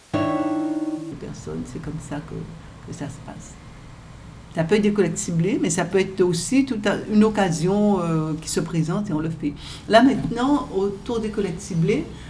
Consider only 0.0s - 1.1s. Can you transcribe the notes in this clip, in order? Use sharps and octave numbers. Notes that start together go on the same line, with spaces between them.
D#3 D4 E4 C#5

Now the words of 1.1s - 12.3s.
personne. C'est comme ça que, ça se passe. Ça peut être des collectes ciblées, mais ça peut être aussi toute un- une occasion euh, qui se présente et on le fait. Là maintenant, autour des collectes ciblées,